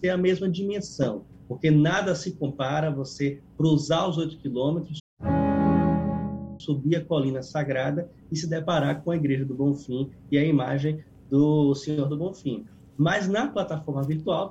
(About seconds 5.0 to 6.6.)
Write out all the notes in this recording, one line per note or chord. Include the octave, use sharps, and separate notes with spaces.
E2 C3 E3 G3 G#3 C#4